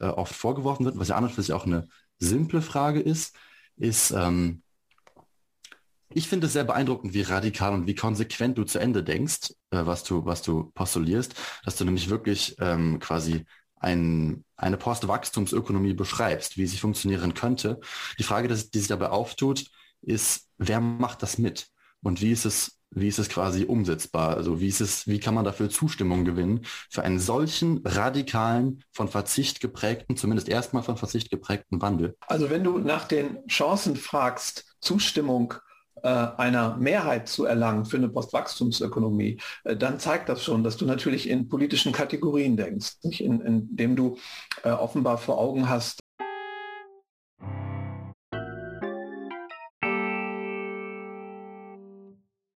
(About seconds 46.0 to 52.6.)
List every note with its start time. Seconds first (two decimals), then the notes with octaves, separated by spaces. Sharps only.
46.20 G4 G#4 A5
47.41 G2 C3 E3
48.32 A1 A#2 F#4 E5 F#6 G6
48.81 G#3 C#4 F4 G4 A6
49.30 F4 F5 G5 B5
49.50 E5 A#5 D#7
49.83 G3 A#3 G4 A4